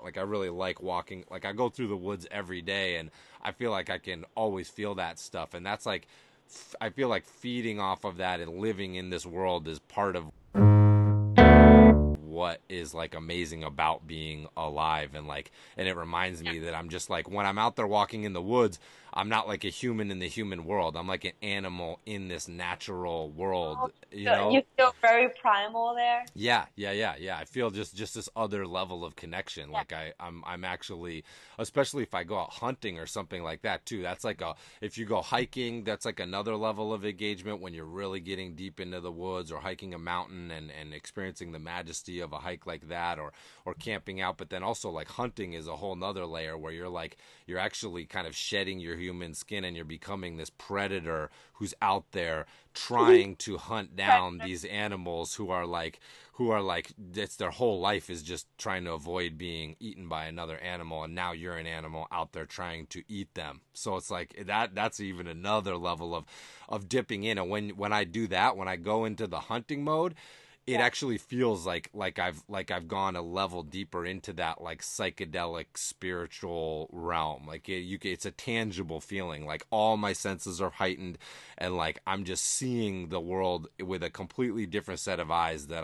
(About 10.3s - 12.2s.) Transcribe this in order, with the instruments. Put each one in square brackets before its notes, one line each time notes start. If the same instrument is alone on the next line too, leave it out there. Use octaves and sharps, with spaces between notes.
[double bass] G#2
[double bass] D2 [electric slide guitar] A3 B3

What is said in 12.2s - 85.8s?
what is like amazing about being alive and like and it reminds me that I'm just like when I'm out there walking in the woods, I'm not like a human in the human world. I'm like an animal in this natural world, oh, you know. You feel very primal there. Yeah, yeah, yeah, yeah. I feel just just this other level of connection. Like I I'm I'm actually especially if I go out hunting or something like that too. That's like a if you go hiking, that's like another level of engagement when you're really getting deep into the woods or hiking a mountain and, and experiencing the majesty of a hike like that or or camping out but then also like hunting is a whole nother layer where you're like you're actually kind of shedding your human skin and you're becoming this predator who's out there trying to hunt down these animals who are like who are like it's their whole life is just trying to avoid being eaten by another animal and now you're an animal out there trying to eat them. So it's like that that's even another level of of dipping in. And when when I do that when I go into the hunting mode it yeah. actually feels like like I've like I've gone a level deeper into that like psychedelic spiritual realm. Like it, you, it's a tangible feeling. Like all my senses are heightened, and like I'm just seeing the world with a completely different set of eyes that